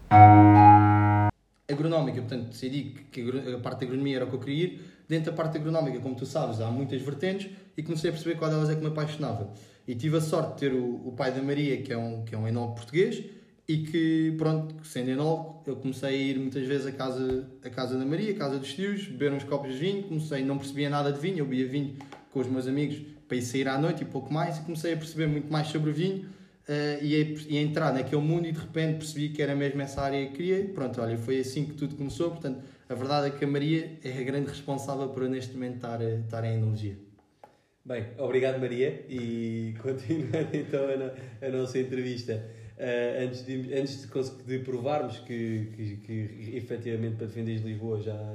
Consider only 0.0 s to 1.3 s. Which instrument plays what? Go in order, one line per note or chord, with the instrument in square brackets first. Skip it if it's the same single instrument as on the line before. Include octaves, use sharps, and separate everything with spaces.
[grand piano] G#2 [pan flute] F#5
[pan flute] G#5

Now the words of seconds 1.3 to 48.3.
agronómica, portanto decidi que- a parte da agronomia era o que eu queria ir. Dentro da parte agronómica, como tu sabes, há muitas vertentes e comecei a perceber qual delas é que me apaixonava. E tive a sorte de ter o, o pai da Maria, que é um, que é um enólogo português, e que, pronto, sendo enólogo, eu comecei a ir muitas vezes à casa, à casa da Maria, à casa dos tios, beber uns copos de vinho, comecei, não percebia nada de vinho, eu bebia vinho com os meus amigos para ir sair à noite e pouco mais, e comecei a perceber muito mais sobre vinho, eh, e, a, e a entrar naquele mundo e de repente percebi que era mesmo essa área que queria. Pronto, olha, foi assim que tudo começou. Portanto, a verdade é que a Maria é a grande responsável por eu neste momento estar, a- estar em enologia. Bem, obrigado Maria e continuando então a, a nossa entrevista. Eh, antes de, antes de, de provarmos que, que, que efetivamente para defenderes Lisboa já,